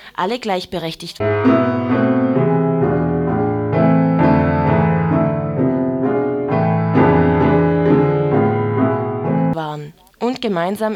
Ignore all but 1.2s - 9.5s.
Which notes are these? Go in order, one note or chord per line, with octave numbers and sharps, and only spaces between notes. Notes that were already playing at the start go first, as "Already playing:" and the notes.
Already playing: G#2 G#3 E4
B2 B3 E4
B2 A3 C4
C3 E3 G#3
E2 B2 G#3 D4 F4
A2 G#3 D4 F4
E3 A3 C4 E4
F2 D3 A3
G#2 E3 A3
D3 A3 E4
C3 F3 B3
B2 G#3 D4 F4
A2 E3 A3
F2 E3 G#3 B3 D4
E3 G#3 D4
D3 F3 G#3
A2 G#3 B3 F4
B2 G#3 B3 E4
E3 A3 C4